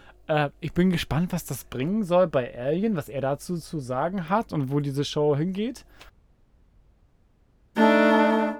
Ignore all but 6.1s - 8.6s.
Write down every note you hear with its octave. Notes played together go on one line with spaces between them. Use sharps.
A3 D4 D#4